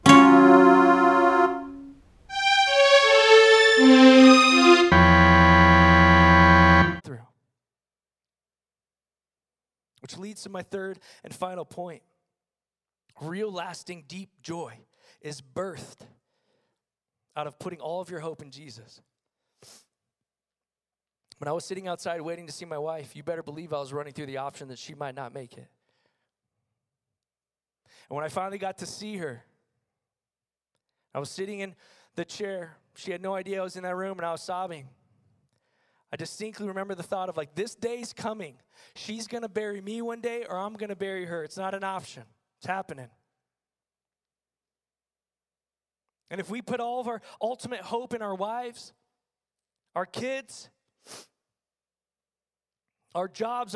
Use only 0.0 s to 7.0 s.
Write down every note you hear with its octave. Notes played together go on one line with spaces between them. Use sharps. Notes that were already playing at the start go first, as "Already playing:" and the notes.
F#3 C#4 F4 C#5
G5
C#5
A4
A6
C4
D#6
F4
E2 F3 C#5 G5 B5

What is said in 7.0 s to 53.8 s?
through. Which leads to my third and final point. Real, lasting, deep joy is birthed out of putting all of your hope in Jesus. When I was sitting outside waiting to see my wife, you better believe I was running through the option that she might not make it. And when I finally got to see her, I was sitting in the chair. She had no idea I was in that room and I was sobbing. I distinctly remember the thought of like, this day's coming. She's going to bury me one day or I'm going to bury her. It's not an option, it's happening. And if we put all of our ultimate hope in our wives, our kids, our jobs,